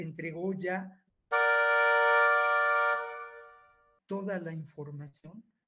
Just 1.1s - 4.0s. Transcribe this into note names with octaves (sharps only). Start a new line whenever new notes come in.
A#4 D5 F#5